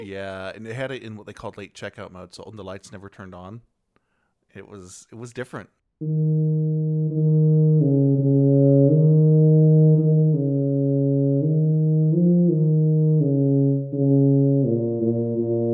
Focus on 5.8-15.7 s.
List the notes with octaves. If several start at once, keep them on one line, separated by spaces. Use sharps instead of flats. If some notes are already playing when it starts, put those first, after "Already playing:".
D#3
D#3
C#3
C#3
D#3
D#3
C#3
D#3
F3
D#3
C#3
C#3
A#2
A#2
A#2